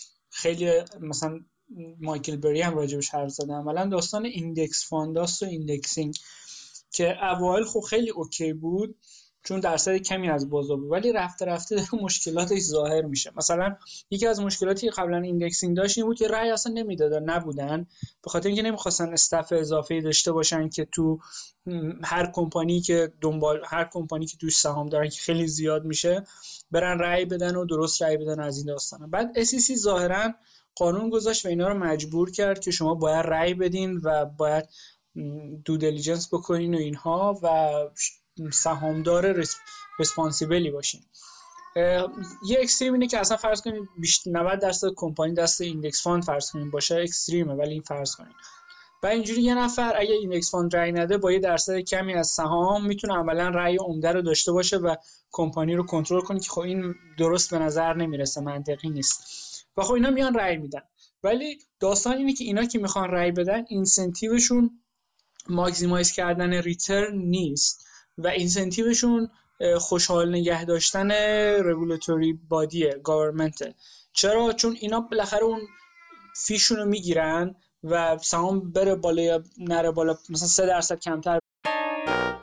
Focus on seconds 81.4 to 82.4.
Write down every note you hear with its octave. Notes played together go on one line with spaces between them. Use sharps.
D4 D#4 C#5 D#5 G#5 A5
B1 G4 A#4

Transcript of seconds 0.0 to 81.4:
خیلی مثلا مایکل بری هم راجبش حرف زدن. عملا داستان index fund هاست و indexing. که اوایل خب خیلی okay بود چون درصد کمی از بازار بود ولی رفته رفته داره مشکلاتش ظاهر میشه. مثلا یکی از مشکلاتی که قبلا indexing داشت این بود که رأی اصلا نمی‌دادن نبودن. به خاطر اینکه نمی‌خواستن staff اضافه داشته باشن که تو هر کمپانی که دنبال هر کمپانی که توش سهام دارن که خیلی زیاد میشه برن رأی بدن و درست رأی بدن از این داستانه. بعد SEC ظاهرا قانون گذاشت و اینا رو مجبور کرد که شما باید رأی بدین و باید due diligence بکنین و اینها و سهامدار responsible ی باشین. یه extreme اینه که اصلا فرض کنید 90 درصد کمپانی دست index fund فرض کنید باشه extreme ه ولی این فرض کنید و اینجوری یه نفر اگه index fund رای نده با یه درصد کمی از سهام می‌تونه عملا رأی عمده رو داشته باشه و کمپانی رو کنترل کنه که خب این درست به نظر نمی‌رسه منطقی نیست. و خب اینا میان رأی میدن. ولی داستان اینه که اینا که می‌خوان رأی بدن incentive شون maximize کردن return نیست و incentive شون خوشحال نگه داشتن regulatory body ه government چرا؟ چون اینا بالاخره اون fee شون رو می‌گیرن و سهام بره بالا یا نره بالا مثلا سه درصد کمتر